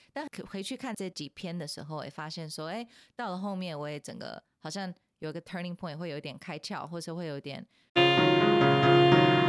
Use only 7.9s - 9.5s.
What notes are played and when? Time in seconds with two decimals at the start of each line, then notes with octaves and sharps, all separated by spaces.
7.96 C#3 F3 F4
8.17 D#3 F#3
8.39 F3 G#3
8.61 A#2 C#3
8.83 C#3 F3
9.12 D#3 F#3